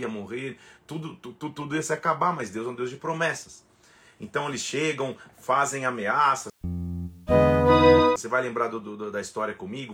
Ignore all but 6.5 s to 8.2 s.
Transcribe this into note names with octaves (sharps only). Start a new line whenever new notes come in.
F2
E2 D3 G#3 B3 D#5
D#4 B4 D#6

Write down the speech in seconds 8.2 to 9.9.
Você vai lembrar do, do, da história comigo?